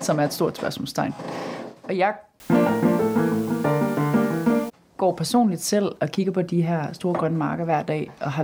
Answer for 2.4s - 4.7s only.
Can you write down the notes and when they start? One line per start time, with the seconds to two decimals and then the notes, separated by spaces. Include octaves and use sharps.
2.50 F3 A#3 D4
2.66 A2 A#4
2.82 F3 A#3 D4
2.99 A2 A4
3.15 E3 A#3
3.31 A2
3.47 E3 A#3
3.64 D3 A#4 D5
3.81 G3 A#3 D4
3.97 D3
4.13 G3 A#3 D4
4.30 E3
4.46 A#3 D4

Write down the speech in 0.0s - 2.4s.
som er et stort spørgsmålstegn. Og jeg